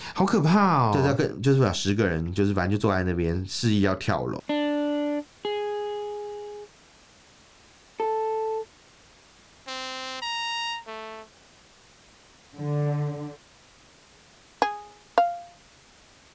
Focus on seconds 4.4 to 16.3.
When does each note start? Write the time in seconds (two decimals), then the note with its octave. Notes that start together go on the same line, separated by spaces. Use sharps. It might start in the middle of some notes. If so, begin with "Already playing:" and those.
4.49 D4
5.45 G#4
8.00 A4
9.68 C4
10.22 A#5
10.87 A3
12.56 D3
14.62 G#4
15.18 F5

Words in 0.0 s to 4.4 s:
好可怕哦！就是跟就是把十个人，就是反正就坐在那边示意要跳楼。